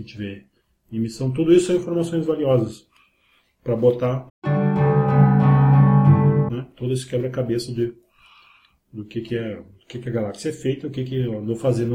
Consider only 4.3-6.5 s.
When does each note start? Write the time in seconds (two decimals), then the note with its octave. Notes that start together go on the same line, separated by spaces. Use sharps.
4.44 D3 G3 D4 F#4
4.76 D2 C#3 G3
5.08 C#3 G3 B3
5.40 C#2 C#3 G3 C#4
5.73 D3 G3 C#4
6.05 G2 D3 A3 E4